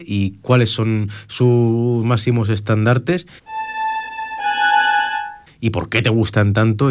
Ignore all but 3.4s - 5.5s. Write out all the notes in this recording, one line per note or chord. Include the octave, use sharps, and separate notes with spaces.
A5
G#5 A5 F#6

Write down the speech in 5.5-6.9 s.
¿Y por qué te gustan tanto?